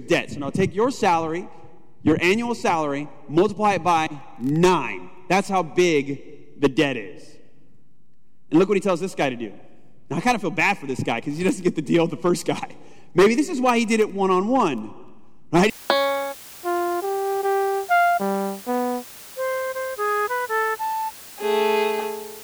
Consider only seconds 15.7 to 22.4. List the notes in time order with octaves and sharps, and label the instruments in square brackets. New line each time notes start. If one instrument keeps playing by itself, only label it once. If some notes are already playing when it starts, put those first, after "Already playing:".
[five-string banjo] C#4
[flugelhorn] F4
G4
G4
F5
G3
B3
[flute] C5
C5
G#4
B4
A4
A5
[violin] A3 G#4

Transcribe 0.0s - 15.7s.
of debt. So now take your salary, your annual salary, multiply it by nine. That's how big the debt is. And look what he tells this guy to do. Now, I kind of feel bad for this guy because he doesn't get the deal of the first guy. Maybe this is why he did it one on one. Right?